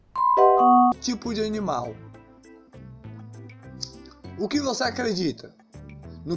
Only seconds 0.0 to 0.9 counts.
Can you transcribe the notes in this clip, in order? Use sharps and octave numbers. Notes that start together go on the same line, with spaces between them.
B5 C6
G4 B4 D#5 E5 F#5 C6
B3 F#5 C#6 D#6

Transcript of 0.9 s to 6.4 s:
tipo de animal. O que você acredita? No